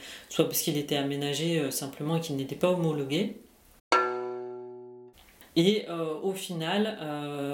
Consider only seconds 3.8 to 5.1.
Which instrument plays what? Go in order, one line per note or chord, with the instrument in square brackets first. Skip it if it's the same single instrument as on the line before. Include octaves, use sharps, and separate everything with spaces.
[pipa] B2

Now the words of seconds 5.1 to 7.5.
Et au final,